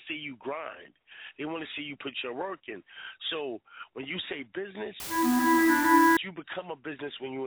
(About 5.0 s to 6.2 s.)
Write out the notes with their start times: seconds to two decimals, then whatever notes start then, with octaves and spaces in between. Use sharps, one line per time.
5.09 E4
5.23 B3
5.39 E4
5.55 E4
5.69 D4
5.84 E4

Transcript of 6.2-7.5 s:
you become a business when you